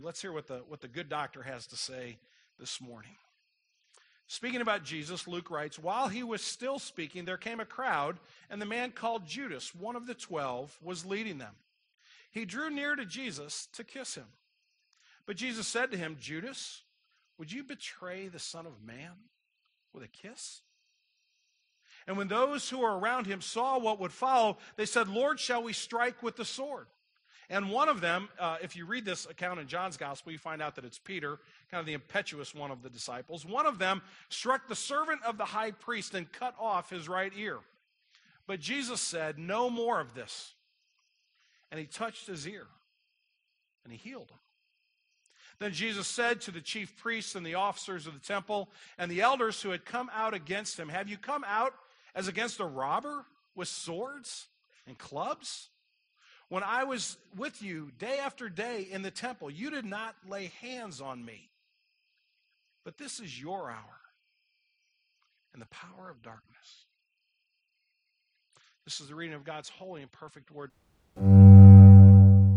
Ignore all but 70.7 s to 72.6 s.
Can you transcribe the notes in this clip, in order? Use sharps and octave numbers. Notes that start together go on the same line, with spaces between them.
G2